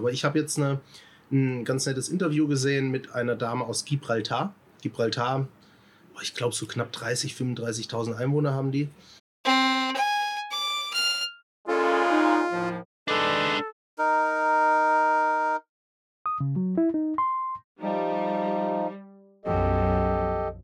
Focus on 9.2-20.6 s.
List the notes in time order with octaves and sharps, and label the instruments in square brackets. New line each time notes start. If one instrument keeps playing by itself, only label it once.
[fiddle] C4
G#5
D6
F6
[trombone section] A#2 C#3 G#3 [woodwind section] C#4 A4 [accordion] F4
[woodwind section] D#4
D#2 A2 F3
[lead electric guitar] G#3 D4 [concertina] D#4 B4 D5 [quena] A4
[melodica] D#4 A#4
[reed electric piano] D#6
C#3
F#3
E4
D#4
C6
[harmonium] F3 D#4 [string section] G3
[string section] B1 F#2 F3 [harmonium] G4 A4 D#5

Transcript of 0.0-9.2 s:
Aber ich habe jetzt eine, ein ganz nettes Interview gesehen mit einer Dame aus Gibraltar. Gibraltar, ich glaube so knapp 30, 35.000 Einwohner haben die.